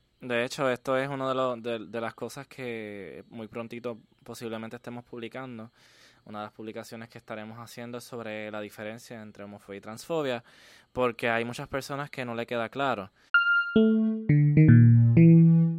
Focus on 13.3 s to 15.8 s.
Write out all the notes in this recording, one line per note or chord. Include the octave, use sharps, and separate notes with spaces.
F6
A3
D3
D#3
A#2
E3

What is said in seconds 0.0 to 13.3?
De hecho, esto es una de, de, las cosas que muy prontito posiblemente estemos publicando. Una de las publicaciones que estaremos haciendo es sobre la diferencia entre homofobia y transfobia, porque hay muchas personas que no le queda claro.